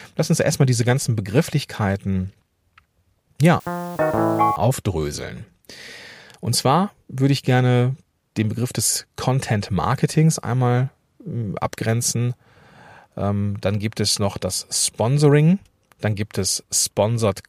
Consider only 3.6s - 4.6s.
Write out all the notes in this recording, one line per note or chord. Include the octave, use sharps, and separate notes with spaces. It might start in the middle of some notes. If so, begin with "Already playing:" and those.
F3
D#3 F#4 B4 D#5 A#5
A2 E3
F#5 G#5 C#6